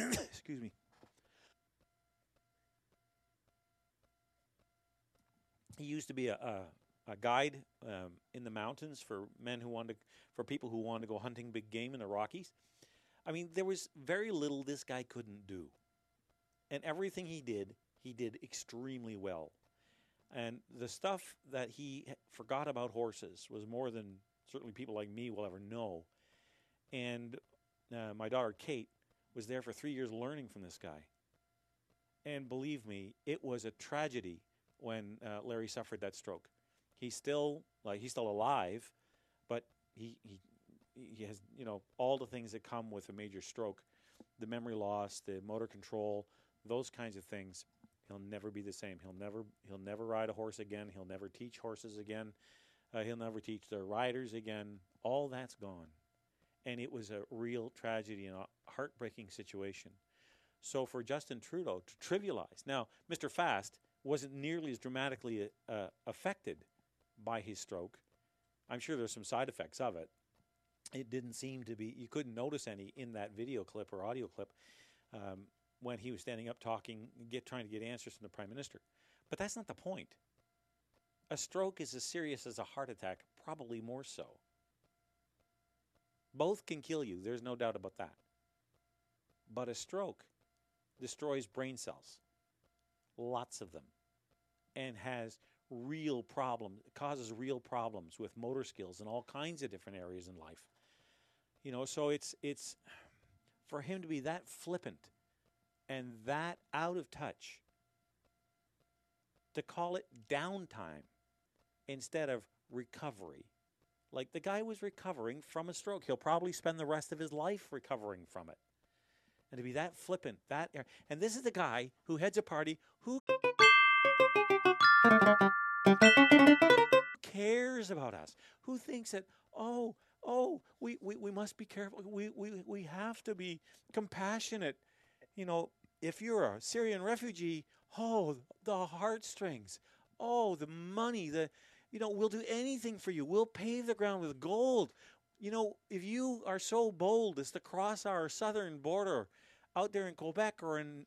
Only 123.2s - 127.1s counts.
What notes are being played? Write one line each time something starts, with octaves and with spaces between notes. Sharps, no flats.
C5
B4
A4 D6 G6 C7 E7 G7
C#5
C5
G#4
G4
F#4
D6 F6 A6
A#3
A3
G3
G#3
G3
G3
A3 F#6 B6 E7 G7
C#4
D4
C#4
D4
E4
B4
A#4
C5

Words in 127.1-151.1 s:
cares about us, who thinks that oh oh we, we, we must be careful, we, we we have to be compassionate, you know. If you're a Syrian refugee, oh the heartstrings, oh the money, the you know we'll do anything for you. We'll pave the ground with gold. You know if you are so bold as to cross our southern border out there in Quebec or in